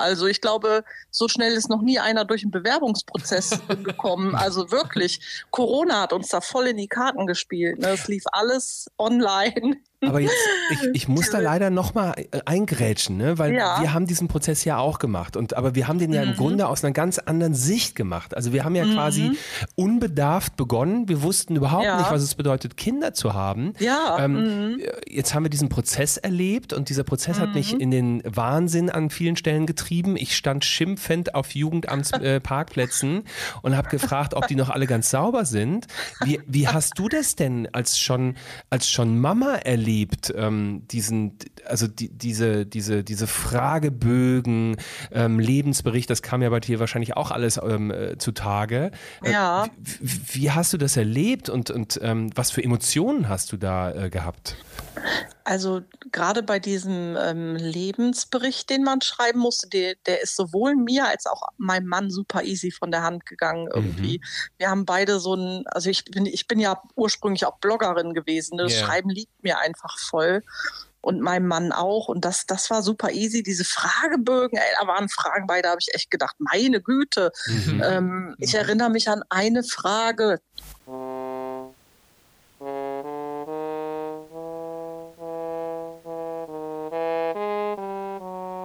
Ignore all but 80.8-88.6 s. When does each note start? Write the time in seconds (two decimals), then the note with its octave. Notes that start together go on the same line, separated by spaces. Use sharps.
80.88 C3
82.61 C#3
83.04 D3
83.47 D#3
84.32 E3
85.19 E3
86.05 E3
86.48 D#3
86.91 E3
87.35 G#3
87.78 G3
88.20 F#3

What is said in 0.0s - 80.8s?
Also ich glaube, so schnell ist noch nie einer durch einen Bewerbungsprozess gekommen. Also wirklich, Corona hat uns da voll in die Karten gespielt. Ne? Es lief alles online. Aber jetzt, ich, ich muss da leider nochmal äh, eingrätschen, ne? weil ja. wir haben diesen Prozess ja auch gemacht. Und, aber wir haben den ja mhm. im Grunde aus einer ganz anderen Sicht gemacht. Also wir haben ja mhm. quasi unbedarft begonnen. Wir wussten überhaupt ja. nicht, was es bedeutet, Kinder zu haben. Ja. Ähm, mhm. Jetzt haben wir diesen Prozess erlebt und dieser Prozess hat mich mhm. in den Wahnsinn an vielen Stellen getrieben. Ich stand schimpfend auf Jugendamtsparkplätzen äh, und habe gefragt, ob die noch alle ganz sauber sind. Wie, wie hast du das denn als schon, als schon Mama erlebt? Erlebt, ähm, diesen, also die, diese, diese, diese Fragebögen, ähm, Lebensbericht, das kam ja bei dir wahrscheinlich auch alles ähm, äh, zutage. Äh, ja. Wie, wie, hast du das erlebt und, und ähm, was für Emotionen hast du da äh, gehabt? Also gerade bei diesem ähm, Lebensbericht, den man schreiben musste, der, der ist sowohl mir als auch meinem Mann super easy von der Hand gegangen irgendwie. Mhm. Wir haben beide so ein, also ich bin, ich bin ja ursprünglich auch Bloggerin gewesen. Ne? Das yeah. Schreiben liegt mir einfach voll und meinem Mann auch. Und das, das war super easy. Diese Fragebögen, ey, da waren Fragen bei, da habe ich echt gedacht, meine Güte. Mhm. Ähm, ich erinnere mich an eine Frage,